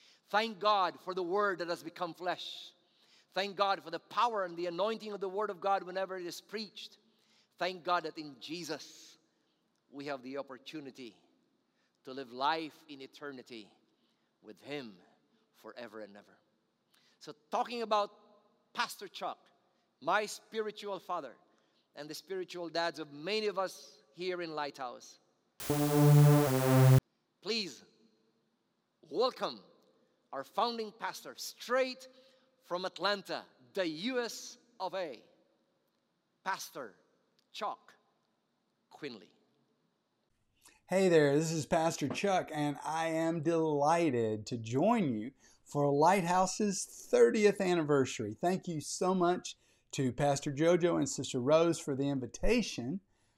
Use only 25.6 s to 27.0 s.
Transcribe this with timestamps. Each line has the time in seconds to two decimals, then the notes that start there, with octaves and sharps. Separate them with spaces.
25.70 D3
26.47 C3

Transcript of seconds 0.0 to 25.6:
thank God for the word that has become flesh. Thank God for the power and the anointing of the word of God whenever it is preached. Thank God that in Jesus we have the opportunity to live life in eternity with Him forever and ever. So, talking about Pastor Chuck, my spiritual father, and the spiritual dads of many of us here in Lighthouse,